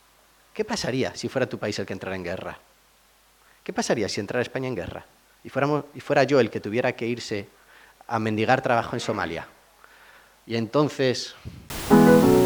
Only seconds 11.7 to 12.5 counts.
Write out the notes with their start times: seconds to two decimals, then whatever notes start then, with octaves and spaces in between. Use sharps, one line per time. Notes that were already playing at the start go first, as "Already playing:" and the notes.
11.90 E3 G#3 B3 G#4
12.07 B4
12.22 B2 F#3 C#4 A4